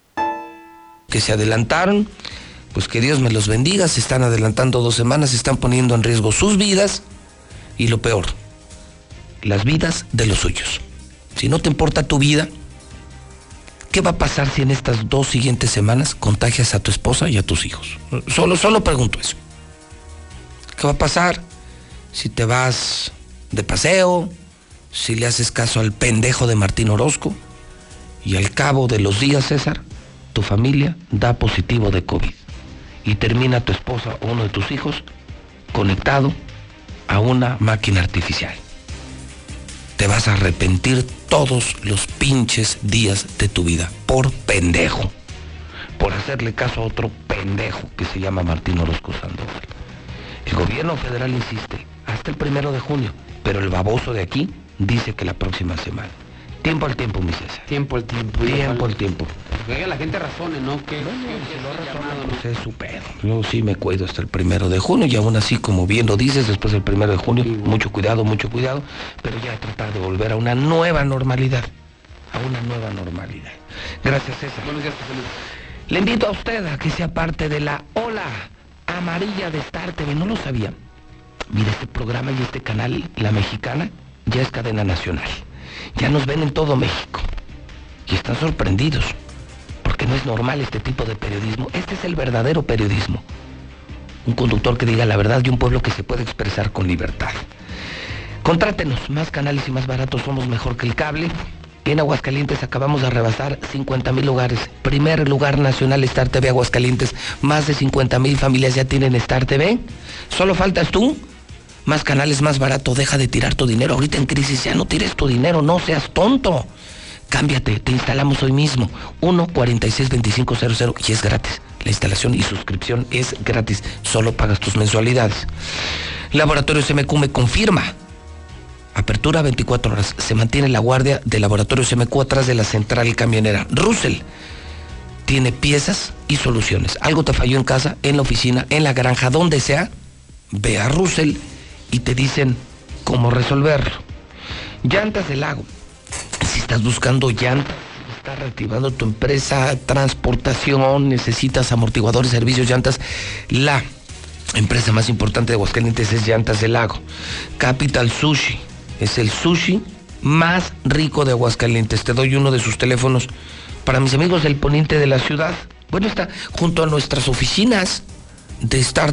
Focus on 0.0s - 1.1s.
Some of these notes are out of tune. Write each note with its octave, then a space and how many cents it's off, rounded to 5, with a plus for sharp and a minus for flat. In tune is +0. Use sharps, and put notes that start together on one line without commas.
E4 +10 A5 -15